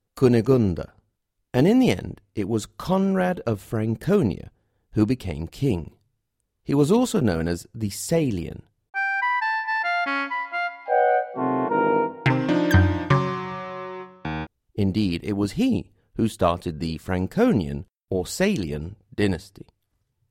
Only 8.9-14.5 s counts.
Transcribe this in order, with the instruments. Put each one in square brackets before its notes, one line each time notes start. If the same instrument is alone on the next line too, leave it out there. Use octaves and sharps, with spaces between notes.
[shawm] G5
B5
A5
A5
F5
C#4
B5
F5
[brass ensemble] B4 C#5 D#5 F#5 G5
C3 D#3 F#3 A3 F4 F#4
G#1 G2 E3 A#4
[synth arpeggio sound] C3 [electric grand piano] D#3 C4
[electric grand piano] F3 D4 D#4
[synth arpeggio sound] F#2 G6
[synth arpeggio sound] C#3 [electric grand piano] F#3 C6 D6
[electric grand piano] D#2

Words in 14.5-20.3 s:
Indeed, it was he who started the Franconian or Salian dynasty.